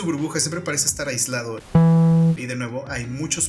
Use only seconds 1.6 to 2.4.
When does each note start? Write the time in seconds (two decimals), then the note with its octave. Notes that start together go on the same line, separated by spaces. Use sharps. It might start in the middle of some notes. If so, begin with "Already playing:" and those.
1.75 E3